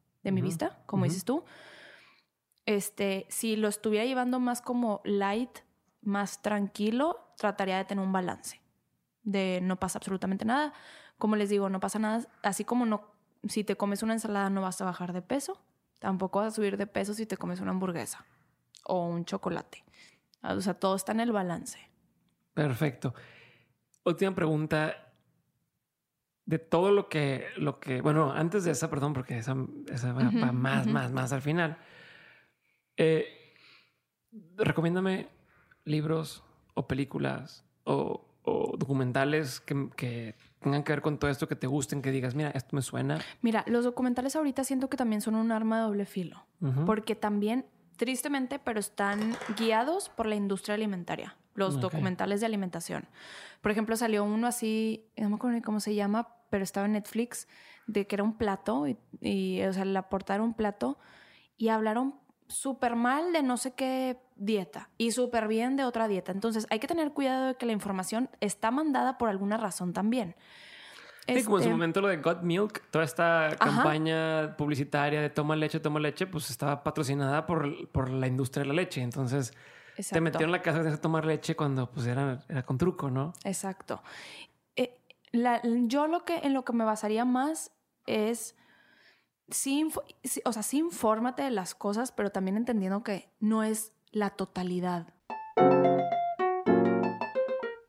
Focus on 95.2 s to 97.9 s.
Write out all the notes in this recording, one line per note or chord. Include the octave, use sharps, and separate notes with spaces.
A5
C#3 F#3 C4 F#4 A4 F#5
A5
F5
F5
F5
F#4
A#2 F#3 A#3 C#4 F4 A4
A#4
A5
A5
C5
C5
A#4